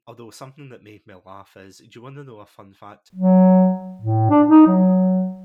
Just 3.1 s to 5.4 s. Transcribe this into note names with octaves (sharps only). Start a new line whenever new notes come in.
F#3
A2
D4
D#4
F#3